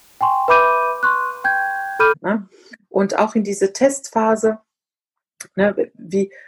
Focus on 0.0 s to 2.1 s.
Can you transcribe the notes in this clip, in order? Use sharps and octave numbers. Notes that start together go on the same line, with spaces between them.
G5 G#5 C6 C#6
B4 E5 B5 D6 G6 D#7
C6 C#6 F#6
G5 G6 G#6
A4 B5 D6 F6 G6 D#7